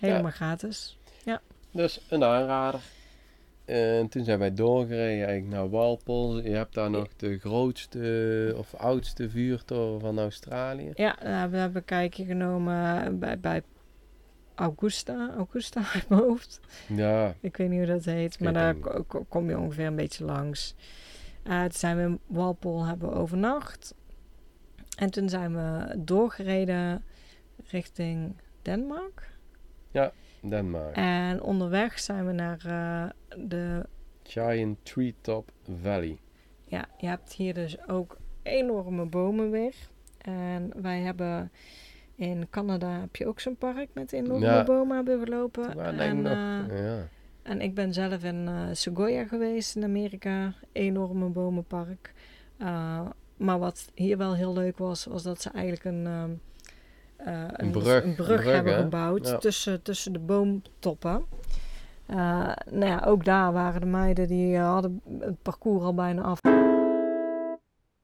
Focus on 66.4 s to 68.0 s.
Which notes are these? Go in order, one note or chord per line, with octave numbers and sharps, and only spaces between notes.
C4 D#4 E4 G#4 A4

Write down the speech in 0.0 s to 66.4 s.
Helemaal gratis. Dus een aanrader. En toen zijn wij doorgereden eigenlijk naar Walpole. Je hebt daar nog de grootste of oudste vuurtoren van Australië. Ja, daar hebben we hebben een kijkje genomen bij, bij Augusta. Augusta uit mijn hoofd. Ja, Ik weet niet hoe dat heet, maar daar kom je ongeveer een beetje langs. Eh toen zijn we in Walpole hebben overnacht. En toen zijn we doorgereden richting Denemarken. Denemarken. En onderweg zijn we naar eh, de... Giant Treetop Valley. Ja, je hebt hier dus ook enorme bomen weer. En wij hebben... In Canada heb je ook zo'n park met enorme bomen hebben we gelopen. En, eh, ja. En ik ben zelf in eh Sequoia geweest in Amerika. Enorme bomenpark. Uh, maar wat hier wel heel leuk was, was dat ze eigenlijk een, um, uh, een, brug, een brug hebben hè? gebouwd ja. tussen, tussen de boomtoppen. Uh, nou ja, ook daar waren de meiden die uh, hadden het parcours al bijna af